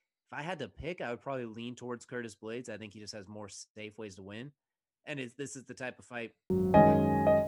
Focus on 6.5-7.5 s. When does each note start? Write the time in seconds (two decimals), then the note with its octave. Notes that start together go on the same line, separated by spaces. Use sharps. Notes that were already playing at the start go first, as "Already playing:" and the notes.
Already playing: G#1 F#2 F#3
6.74 F#2 D#3 G#3 C#4 D#5 G#5
7.27 D#5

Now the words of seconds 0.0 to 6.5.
If I had to pick, I would probably lean towards Curtis Blaydes. I think he just has more safe ways to win. And this is the type of fight